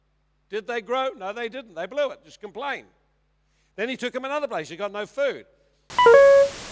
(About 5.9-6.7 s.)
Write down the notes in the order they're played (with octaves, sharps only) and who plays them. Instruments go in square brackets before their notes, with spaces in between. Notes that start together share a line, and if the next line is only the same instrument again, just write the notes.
[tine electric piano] B5
A#4
C#5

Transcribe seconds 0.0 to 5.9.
Did they grow? No, they didn't. They blew it, just complained. Then he took them another place. He got no food.